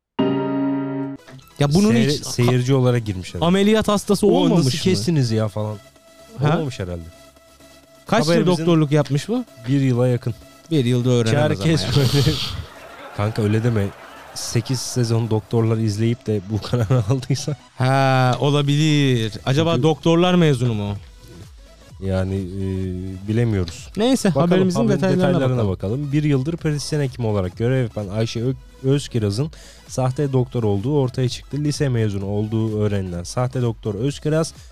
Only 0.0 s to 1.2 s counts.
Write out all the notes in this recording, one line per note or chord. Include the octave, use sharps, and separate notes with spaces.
C#3 G3 D#5 A#5 F7